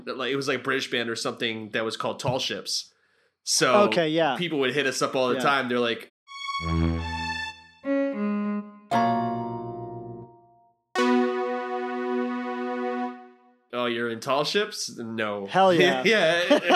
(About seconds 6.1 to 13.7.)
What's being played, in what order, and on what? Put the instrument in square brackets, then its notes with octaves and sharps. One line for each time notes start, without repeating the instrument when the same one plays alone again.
[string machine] C#6
E2
A5
[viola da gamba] C#4
G#3
[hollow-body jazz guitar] B1 A#2 C#5 [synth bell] F5 A#5
[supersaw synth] B3 F#4